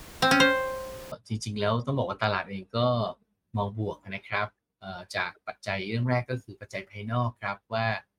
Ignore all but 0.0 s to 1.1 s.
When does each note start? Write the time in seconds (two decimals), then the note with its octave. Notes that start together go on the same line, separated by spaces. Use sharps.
0.22 C4
0.31 C#4
0.40 C5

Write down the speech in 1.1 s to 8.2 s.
จริงๆแล้วต้องบอกว่าตลาดเองก็มองบวกนะครับเอ่อจากปัจจัยเรื่องแรกก็คือปัจจัยภายนอกครับว่า